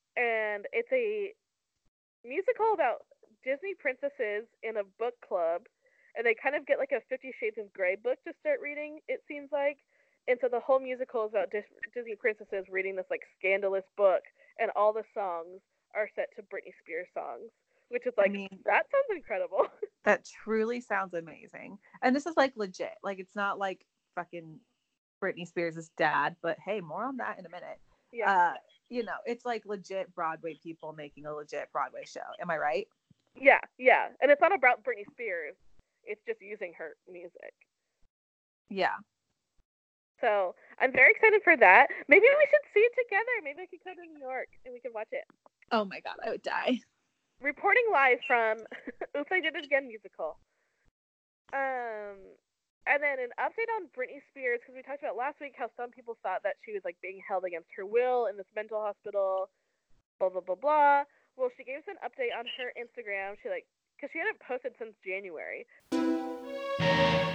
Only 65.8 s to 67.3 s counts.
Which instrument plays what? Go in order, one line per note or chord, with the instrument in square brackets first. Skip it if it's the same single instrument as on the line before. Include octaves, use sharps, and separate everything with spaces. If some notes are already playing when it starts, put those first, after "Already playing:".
[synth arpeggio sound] C4 E4 B4
[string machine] C#5
[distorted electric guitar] E2 A#4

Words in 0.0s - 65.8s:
and it's a musical about Disney princesses in a book club, and they kind of get like a Fifty Shades of Grey book to start reading. It seems like and so the whole musical is about Dis- Disney princesses reading this like scandalous book, and all the songs are set to Britney Spears songs, which is like, I mean, that sounds incredible. that truly sounds amazing. And this is like legit. Like it's not like fucking Britney Spears' dad, but hey, more on that in a minute. Yeah. Uh, you know, it's like legit Broadway people making a legit Broadway show. Am I right? Yeah, yeah. And it's not about Britney Spears. It's just using her music. Yeah. So I'm very excited for that. Maybe we should see it together. Maybe I could come to New York and we could watch it. Oh my god, I would die. Reporting live from Oops, I Did It Again musical. Um, and then an update on Britney Spears because we talked about last week how some people thought that she was like being held against her will in this mental hospital. Blah blah blah blah. Well, she gave us an update on her Instagram. She like because she hadn't posted since January,